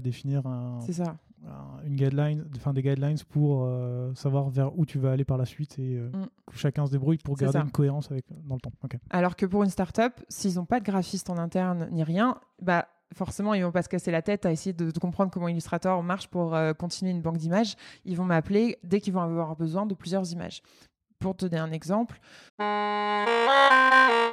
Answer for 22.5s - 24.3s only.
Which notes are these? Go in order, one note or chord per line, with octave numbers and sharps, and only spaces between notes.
G#3
A#3
C#4
C4
C4
A#3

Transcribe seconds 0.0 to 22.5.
définir un, ça. une guideline, enfin des guidelines pour euh, savoir vers où tu vas aller par la suite et euh, mm. que chacun se débrouille pour garder une cohérence avec dans le temps. Alors que pour une startup, s'ils n'ont pas de graphiste en interne ni rien, bah forcément, ils vont pas se casser la tête à essayer de, comprendre comment Illustrator marche pour euh, continuer une banque d'images. Ils vont m'appeler dès qu'ils vont avoir besoin de plusieurs images. Pour te donner un exemple,